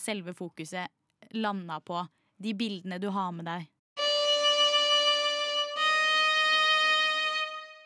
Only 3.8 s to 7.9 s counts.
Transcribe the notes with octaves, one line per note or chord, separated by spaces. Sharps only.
D5
D#5